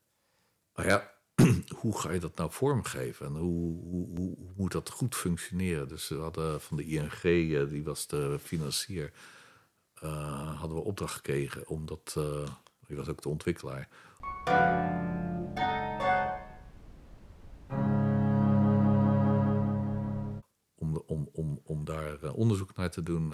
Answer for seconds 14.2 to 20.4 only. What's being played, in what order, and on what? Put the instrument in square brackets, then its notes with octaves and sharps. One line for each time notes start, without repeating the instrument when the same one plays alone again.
[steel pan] C#6
[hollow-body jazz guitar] C#2 F#2 D3 [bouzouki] F3 [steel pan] B4 F#5 D6
[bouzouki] D#4 A4 [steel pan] F#5 A#5
[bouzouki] D#4 C5 A5 [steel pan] C#5 F#5
[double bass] G#2 C#3